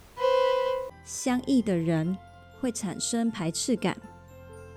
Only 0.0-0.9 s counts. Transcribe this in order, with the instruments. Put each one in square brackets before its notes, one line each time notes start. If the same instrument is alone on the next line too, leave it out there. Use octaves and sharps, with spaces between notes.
[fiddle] B4 C5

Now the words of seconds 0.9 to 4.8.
相异的人会产生排斥感，